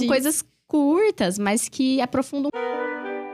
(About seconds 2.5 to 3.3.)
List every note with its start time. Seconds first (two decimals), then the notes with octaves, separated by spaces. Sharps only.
2.53 B3 A#4
2.72 D4
2.78 B4
2.90 B3
3.02 G4
3.08 D4